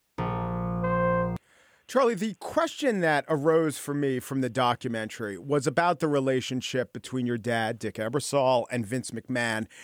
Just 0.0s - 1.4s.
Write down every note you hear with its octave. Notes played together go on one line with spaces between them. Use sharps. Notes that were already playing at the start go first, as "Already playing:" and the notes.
A#1
C5